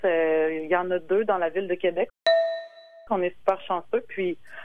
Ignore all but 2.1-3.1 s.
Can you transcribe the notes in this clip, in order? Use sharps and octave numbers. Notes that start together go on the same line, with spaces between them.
E5